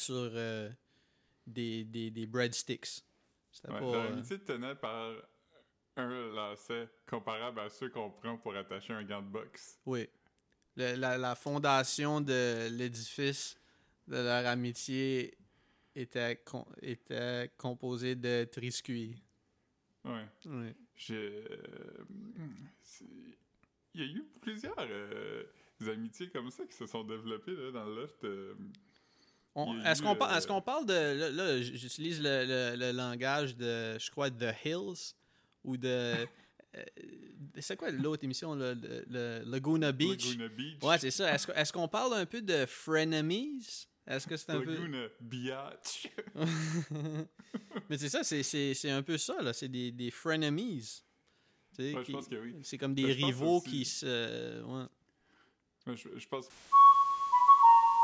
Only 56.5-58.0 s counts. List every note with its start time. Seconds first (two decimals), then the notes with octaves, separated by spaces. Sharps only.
56.72 C#6
57.32 B5
57.47 C#6
57.62 A#5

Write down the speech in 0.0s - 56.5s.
sur euh, des, des, des breadsticks. Ouais, pas. leur euh, amitié tenait par un lacet comparable à ceux qu'on prend pour attacher un gant de boxe. oui. Le- la, la fondation de l'édifice de leur amitié était, com- était composée de triscuits. Ouais. Euh, Il y a eu plusieurs euh, amitiés comme ça qui se sont développées là, dans le loft. euh, Est-ce qu'on qu'on parle de. Là, là, j'utilise le, le- le langage de, je crois, The Hills ou de. euh, c'est quoi l'autre émission, le, le- Laguna Beach? Laguna Beach. Ouais, c'est ça. Est-ce est-ce qu'on parle un peu de frenemies? Est-ce que c'est un peu. Biatch? Mais c'est ça, c'est- un peu ça, là. C'est des, des frenemies. Tu sais, Ouais, je pense que oui. C'est comme des Mais pense rivaux aussi- qui se. ouais. Ouais, Je, je pense